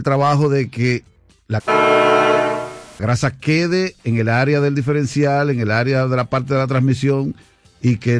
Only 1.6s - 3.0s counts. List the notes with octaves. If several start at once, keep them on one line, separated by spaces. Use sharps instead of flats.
B2 D3 D#3 A3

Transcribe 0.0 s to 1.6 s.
trabajo de que la